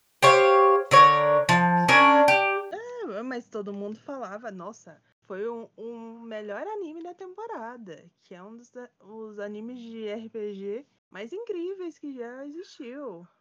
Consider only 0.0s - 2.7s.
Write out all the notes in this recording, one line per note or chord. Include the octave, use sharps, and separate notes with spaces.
G4 C5 C#5 F5
D3 A#4 C#5
F3
C#4 D4 A#4 C#5
G4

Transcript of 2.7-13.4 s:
É, mas todo mundo falava, nossa, foi um, um melhor anime da temporada, que é um dos os animes de RPG mais incríveis que já existiu.